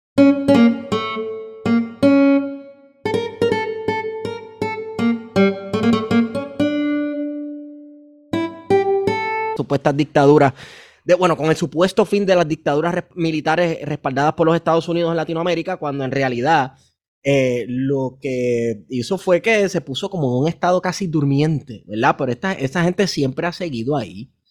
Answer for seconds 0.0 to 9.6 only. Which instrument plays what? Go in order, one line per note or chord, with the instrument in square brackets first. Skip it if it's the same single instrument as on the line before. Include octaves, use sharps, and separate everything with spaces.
[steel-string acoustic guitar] C#4
C#4
A#3
A3
A#3
C#4
A4
A#4
A#4
A4
A4
A#4
A4
A#3
G3
A3
A#3
A3
A#3
C#4
D4
E4
G4
A4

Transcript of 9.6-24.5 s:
supuestas dictaduras, de, bueno, con el supuesto fin de las dictaduras militares respaldadas por los Estados Unidos en Latinoamérica, cuando en realidad eh, lo que hizo fue que se puso como un estado casi durmiente, ¿verdad? Pero esta, esta gente siempre ha seguido ahí,